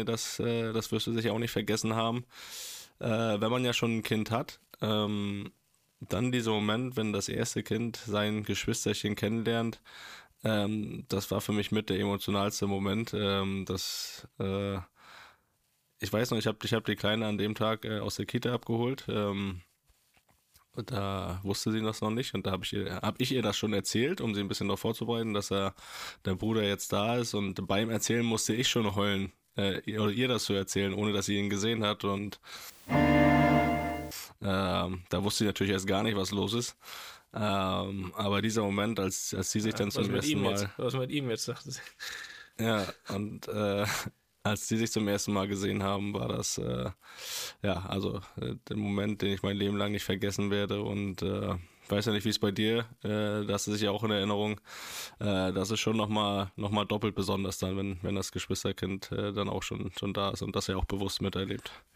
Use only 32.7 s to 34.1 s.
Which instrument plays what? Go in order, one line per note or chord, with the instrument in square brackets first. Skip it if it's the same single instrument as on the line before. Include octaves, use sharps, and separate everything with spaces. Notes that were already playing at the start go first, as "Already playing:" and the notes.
[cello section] D#2 D3 B3 D4 D#4 F5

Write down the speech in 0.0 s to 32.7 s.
ihr das, äh, das wirst du sicher auch nicht vergessen haben, äh, wenn man ja schon ein Kind hat, ähm, dann dieser Moment, wenn das erste Kind sein Geschwisterchen kennenlernt, ähm, das war für mich mit der emotionalste Moment. Ähm, das, äh, ich weiß noch, ich habe ich hab die Kleine an dem Tag äh, aus der Kita abgeholt. Ähm, da wusste sie das noch nicht und da habe ich, ihr, hab ich ihr das schon erzählt, um sie ein bisschen darauf vorzubereiten, dass er der Bruder jetzt da ist und beim Erzählen musste ich schon heulen äh, oder ihr das zu erzählen, ohne dass sie ihn gesehen hat und